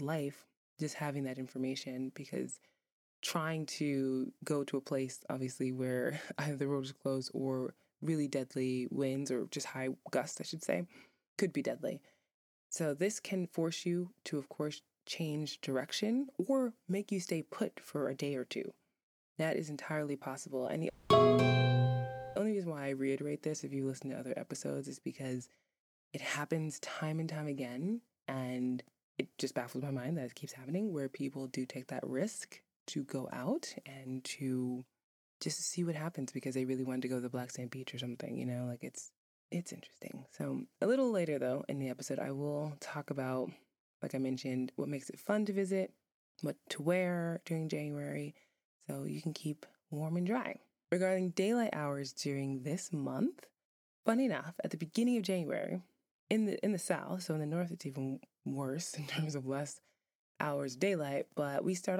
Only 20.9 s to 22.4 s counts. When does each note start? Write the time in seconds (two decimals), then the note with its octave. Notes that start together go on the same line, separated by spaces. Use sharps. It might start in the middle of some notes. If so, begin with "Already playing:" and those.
21.10 B2 G#4 E5 C#6
21.39 C5 G5